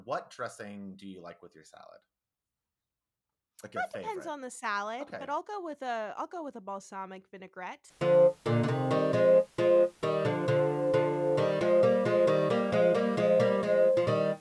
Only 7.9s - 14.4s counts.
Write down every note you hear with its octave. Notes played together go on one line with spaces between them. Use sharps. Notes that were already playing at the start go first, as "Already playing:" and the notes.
D3 F3
A#2 D3
D3
C3 D#3
D#3 G3
F3 G#3
F3 G#3
D#3 G3
D3 F3
D3 F3
D3 F3
D#3 G3
F3 G#3
G3 A#3
F3 G#3
D#3 G3
G3 A#3
F3 G#3
G3 A#3
F3 G#3
G3 A#3
F3 G#3
F3
D#3 G3